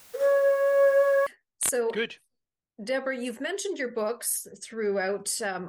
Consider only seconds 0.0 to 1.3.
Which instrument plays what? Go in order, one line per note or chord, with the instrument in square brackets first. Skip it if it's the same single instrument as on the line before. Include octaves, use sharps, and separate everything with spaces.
[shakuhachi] B4
C#5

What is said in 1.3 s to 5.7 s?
so good Deborah, you've mentioned your books throughout um,